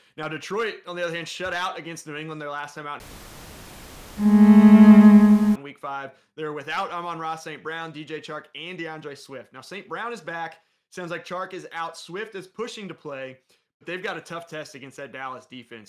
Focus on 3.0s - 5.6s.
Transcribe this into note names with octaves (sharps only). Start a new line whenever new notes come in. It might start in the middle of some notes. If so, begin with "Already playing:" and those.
G#3 A3